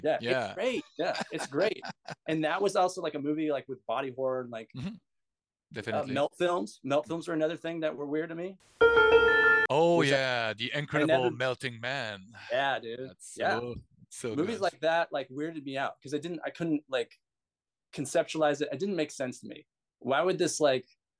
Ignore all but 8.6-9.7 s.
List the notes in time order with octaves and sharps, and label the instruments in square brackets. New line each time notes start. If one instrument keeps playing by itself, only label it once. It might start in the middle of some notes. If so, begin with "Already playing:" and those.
[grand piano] A#4 [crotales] F6
[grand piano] A4 [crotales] F6
[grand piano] A#4 [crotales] E7
[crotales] A6
F6